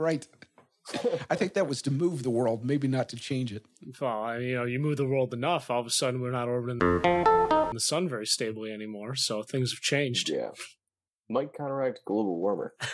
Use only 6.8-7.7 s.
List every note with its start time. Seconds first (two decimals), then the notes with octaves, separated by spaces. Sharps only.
6.81 F2
7.04 F3
7.26 A4
7.51 D#4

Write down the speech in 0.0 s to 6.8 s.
right. I think that was to move the world, maybe not to change it. Well, you know, you move the world enough, all of a sudden we're not orbiting